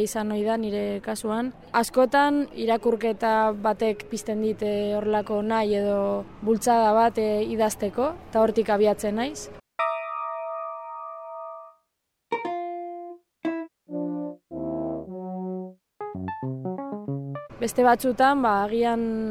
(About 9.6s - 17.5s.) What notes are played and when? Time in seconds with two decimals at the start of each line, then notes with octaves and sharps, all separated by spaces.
9.79 E5 A#5 D6 D#6
12.32 A#4
12.45 F4
13.45 E4
13.90 F3 D4
14.52 D#2 C4 E4
15.08 F#3
16.01 G#4
16.15 F#2
16.28 A5
16.43 C3
16.65 F#3
16.78 C#4
16.92 G#3
17.08 C#3
17.35 D5